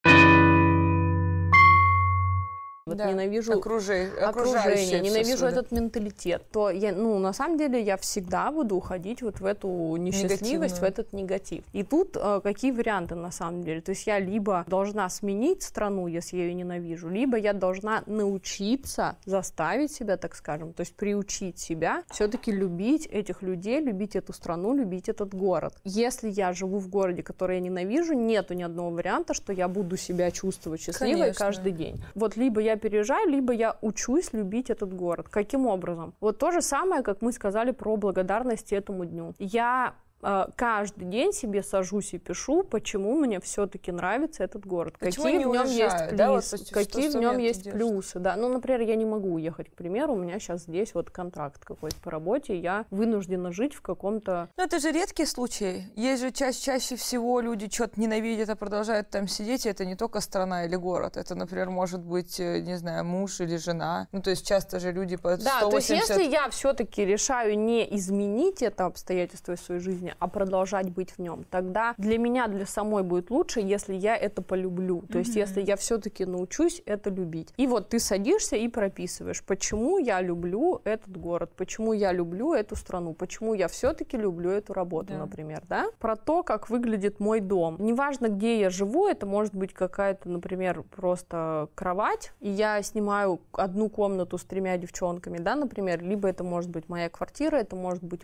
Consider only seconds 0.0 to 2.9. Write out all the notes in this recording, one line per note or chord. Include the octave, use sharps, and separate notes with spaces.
F#2 C#3 E3 B4 D5 D#5
C#6 C7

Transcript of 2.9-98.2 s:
вот да. ненавижу Окружи... окружение, ненавижу этот менталитет, то я, ну, на самом деле я всегда буду уходить вот в эту несчастливость, в этот негатив. И тут э, какие варианты на самом деле? То есть я либо должна сменить страну, если я ее ненавижу, либо я должна научиться заставить себя, так скажем, то есть приучить себя все-таки любить этих людей, любить эту страну, любить этот город. Если я живу в городе, который я ненавижу, нету ни одного варианта, что я буду себя чувствовать счастливой Конечно. каждый день. Вот либо я переезжаю, либо я учусь любить этот город. Каким образом? Вот то же самое, как мы сказали про благодарность благодарности этому дню. Я каждый день себе сажусь и пишу, почему мне все-таки нравится этот город, почему какие в нем есть плюсы, да, вот, какие в нем есть делаешь? плюсы, да. Ну, например, я не могу уехать, к примеру, у меня сейчас здесь вот контракт какой-то по работе, я вынуждена жить в каком-то. Ну, это же редкий случай. Есть же чаще, чаще всего люди что-то ненавидят, а продолжают там сидеть, и это не только страна или город, это, например, может быть, э, не знаю, муж или жена. Ну, то есть часто же люди по 180... Да, то есть если я все-таки решаю не изменить это обстоятельство в своей жизни, а продолжать быть в нем, тогда для меня, для самой будет лучше, если я это полюблю. То mm-hmm. есть если я все-таки научусь это любить. И вот ты садишься и прописываешь, почему я люблю этот город, почему я люблю эту страну, почему я все-таки люблю эту работу, да. например, да? Про то, как выглядит мой дом. Неважно, где я живу, это может быть какая-то, например, просто кровать, и я снимаю одну комнату с тремя девчонками, да, например, либо это может быть моя квартира, это может быть